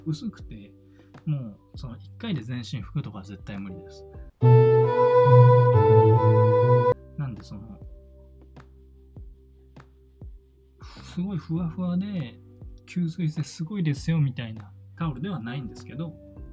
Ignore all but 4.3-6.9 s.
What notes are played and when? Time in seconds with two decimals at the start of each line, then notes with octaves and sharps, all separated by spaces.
4.42 B2 A4
4.86 B4
5.25 C#3
5.30 B2
5.74 G#2 A4
5.89 A2
6.03 A2
6.13 B2
6.18 A2 B4
6.62 B2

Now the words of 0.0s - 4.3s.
薄くて、もう、その1回で全身拭くとか絶対無理です。